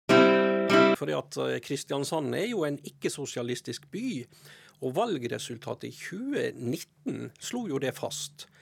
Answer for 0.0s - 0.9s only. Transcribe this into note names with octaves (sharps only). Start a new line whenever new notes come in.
G3 C4 E4
G3 C4 E4